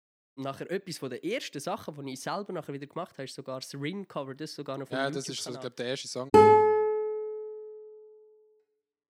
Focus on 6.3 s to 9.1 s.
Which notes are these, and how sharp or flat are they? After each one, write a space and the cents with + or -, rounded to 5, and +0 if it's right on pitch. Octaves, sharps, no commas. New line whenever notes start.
A4 -45